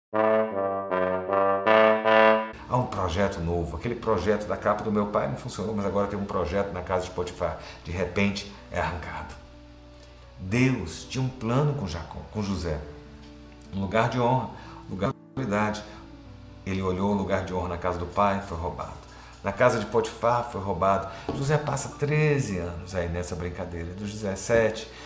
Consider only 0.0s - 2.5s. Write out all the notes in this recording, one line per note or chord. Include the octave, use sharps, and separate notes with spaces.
A2
G2
F#2
G2
A2
A2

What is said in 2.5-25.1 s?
Há um projeto novo. Aquele projeto da capa do meu pai não funcionou, mas agora tem um projeto na casa de Potifar. De repente é arrancado. Deus tinha um plano com Jacó, com José. Um lugar de honra, um lugar de autoridade. Ele olhou o lugar de honra na casa do pai, foi roubado na casa de Potifar foi roubado. José passa 13 anos aí nessa brincadeira, dos 17,